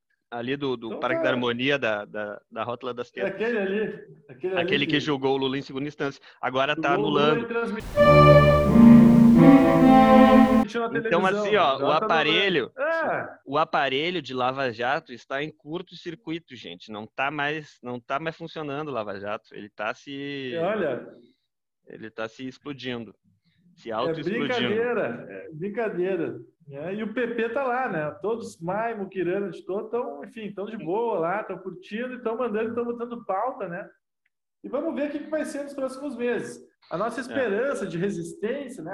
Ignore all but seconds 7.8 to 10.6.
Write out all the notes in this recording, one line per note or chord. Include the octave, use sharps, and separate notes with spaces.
D2 D5
D3 F3 G#3 A#3
E3 C4 C#4
A3 C4